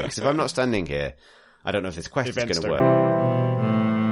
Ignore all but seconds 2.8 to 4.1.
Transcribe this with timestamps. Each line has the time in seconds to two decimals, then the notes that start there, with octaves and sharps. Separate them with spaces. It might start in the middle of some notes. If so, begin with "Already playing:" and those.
Already playing: C3 E3 G3 C4 E4
3.16 B2
3.60 A2